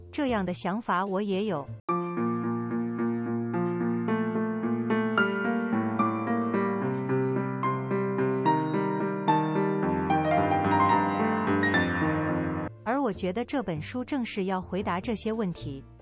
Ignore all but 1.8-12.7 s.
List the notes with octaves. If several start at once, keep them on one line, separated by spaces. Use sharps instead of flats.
F3 D6
A#2
A#2
A#2
A#2
A#2
F3
A#2
A3
A3
A#2
A3
G3 F6
A#3
A2
A2 D6
A#3
G3
C3
C3
G3
C3 C6
G3
C3
D#3 A#5
G3
G3
D#3 A5
G3
F2
D#3 G5
D#5
F5
G2
G5
G2
A#5
C6
G2 A#5
A3
G2
A#6
F2 A6
D#3
F2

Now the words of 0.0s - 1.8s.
这样的想法我也有。